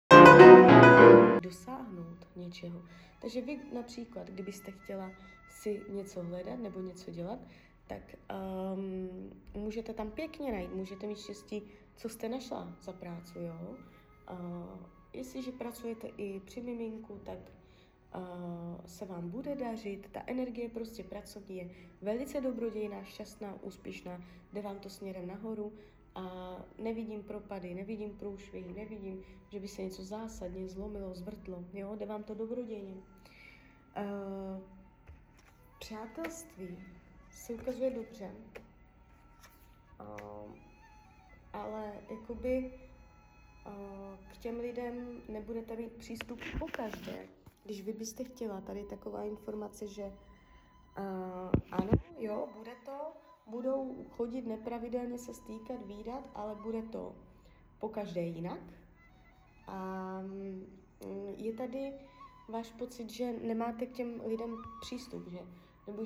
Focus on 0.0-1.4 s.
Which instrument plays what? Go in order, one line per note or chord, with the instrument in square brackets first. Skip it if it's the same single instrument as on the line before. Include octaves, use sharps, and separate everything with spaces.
[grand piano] D3 F3 G#3 C5
B4
F#3 B3 D#4 F#4
B2 G#3 C#4 E4
B4
A#2 G3 A#3 D4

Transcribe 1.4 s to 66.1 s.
dosáhnout něčeho. Takže vy například, kdybyste chtěla si něco hledat nebo něco dělat, tak um, můžete tam pěkně najít, můžete mít štěstí, co jste našla za práci, jo. Uh, jestliže pracujete i při miminku, tak uh, se vám bude dařit, ta energie prostě pracovní je velice dobrodějná, šťastná, úspěšná, jde vám to směrem nahoru a nevidím propady, nevidím průšvihy, nevidím, že by se něco zásadně zlomilo, zvrtlo, jo, jde vám to dobrodějně. Uh, přátelství se ukazuje dobře, uh, ale jakoby uh, k těm lidem nebudete mít přístup po každé. Když vy byste chtěla, tady taková informace, že uh, ano, jo, bude to, budou chodit nepravidelně se stýkat, výdat, ale bude to po každé jinak. A mm, je tady váš pocit, že nemáte k těm lidem přístup, že? Nebo